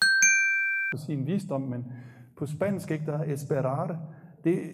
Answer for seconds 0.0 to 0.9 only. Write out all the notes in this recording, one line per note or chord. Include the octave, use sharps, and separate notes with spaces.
G6
D7